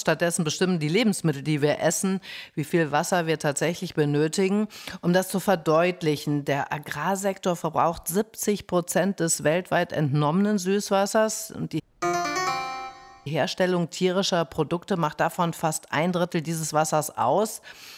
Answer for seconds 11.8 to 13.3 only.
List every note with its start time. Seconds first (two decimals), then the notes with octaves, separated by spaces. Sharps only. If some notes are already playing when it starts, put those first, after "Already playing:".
12.02 F3
12.14 F4
12.25 D4
12.36 F#4
12.47 C4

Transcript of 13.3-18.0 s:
Herstellung tierischer Produkte macht davon fast ein Drittel dieses Wassers aus.